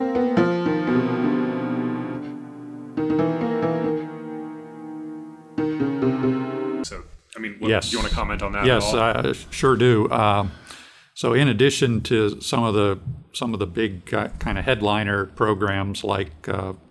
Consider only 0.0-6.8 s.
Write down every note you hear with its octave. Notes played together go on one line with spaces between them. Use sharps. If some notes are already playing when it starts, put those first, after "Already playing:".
Already playing: A#3 C4
B3
F3
D#3
B2
C3
D3
D#3
D#3
E3
A#3
E3
D#3
D#3
C#3
C3
C3